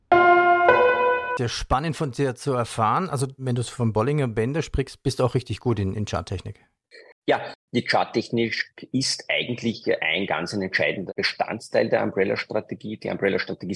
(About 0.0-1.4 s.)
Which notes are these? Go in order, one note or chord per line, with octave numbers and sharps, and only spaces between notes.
F4
B4